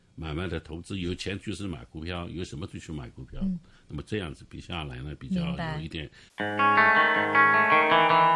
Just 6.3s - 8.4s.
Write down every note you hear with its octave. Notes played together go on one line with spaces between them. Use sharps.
G#2
C#4
A3
D#3
G#2
C#4
A3
D#3
E3
E3